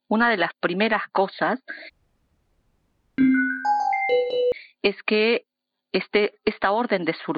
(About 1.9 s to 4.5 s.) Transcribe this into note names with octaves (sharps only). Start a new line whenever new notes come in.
C4
F#6
G6
G#5
G5
C7
B4
B4